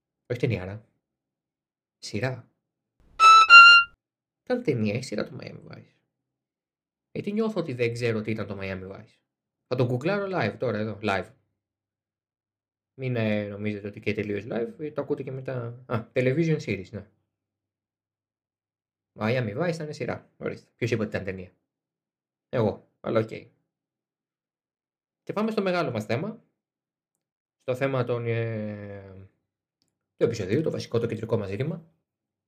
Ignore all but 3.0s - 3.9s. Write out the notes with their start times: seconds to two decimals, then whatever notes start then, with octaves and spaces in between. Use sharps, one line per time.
3.21 E6
3.51 F6